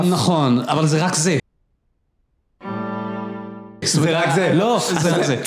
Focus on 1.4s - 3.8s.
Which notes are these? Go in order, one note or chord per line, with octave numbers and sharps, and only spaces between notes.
A2 G3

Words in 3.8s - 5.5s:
זה רק זה. לא, זה רק זה.